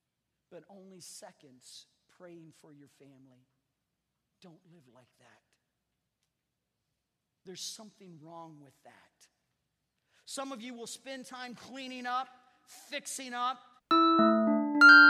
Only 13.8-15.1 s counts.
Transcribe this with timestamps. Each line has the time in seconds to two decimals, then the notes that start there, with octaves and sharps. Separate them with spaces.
13.91 E4 E6
14.19 A3
14.47 D4
14.75 D4
14.81 F6
14.89 G6